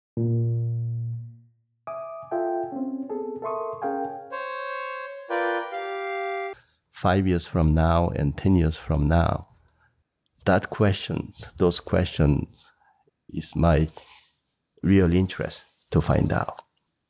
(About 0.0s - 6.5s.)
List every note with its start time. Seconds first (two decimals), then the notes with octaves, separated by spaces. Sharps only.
0.17 A#2
1.87 E5 G#5 D6 D#6
2.31 F4 A4 E5 G5 G#5
2.72 C4 C#4
3.10 B3 C4 G#4 A4
3.42 A4 A#4 E5 C6 C#6 D#6
3.82 C#4 G#4 A#4 F5 G5 G#5
4.31 C5 C#5
5.30 F4 A#4 B4 D5 G5
5.72 G4 F5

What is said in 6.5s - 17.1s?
five years from now and ten years from now. That questions, those questions, is my real interest to find out.